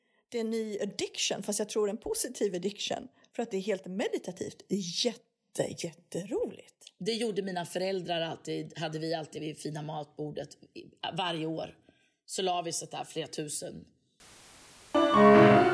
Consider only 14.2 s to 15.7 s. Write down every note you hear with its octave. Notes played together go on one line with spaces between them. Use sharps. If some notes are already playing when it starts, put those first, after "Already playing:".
D4 E4
C#3 G#3 C#6
C2 A2 C3
F4 F#4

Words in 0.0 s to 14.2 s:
det är en ny addiction, fast jag tror en positiv addiction. För att det är helt meditativt. Det är jätte, jätteroligt. Det gjorde mina föräldrar alltid, hade vi alltid vid fina matbordet varje år. Så la vi sånt där flera tusen